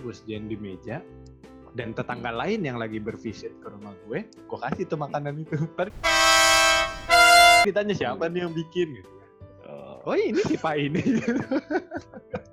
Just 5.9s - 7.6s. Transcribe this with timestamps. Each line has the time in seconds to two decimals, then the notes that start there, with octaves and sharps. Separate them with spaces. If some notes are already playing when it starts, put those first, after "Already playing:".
6.05 E4 D#5 E5 G5 C#6
7.09 E4 B4 F5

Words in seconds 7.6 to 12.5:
ditanya siapa hmm. nih yang bikin gitu oh, oh ini si pak ini.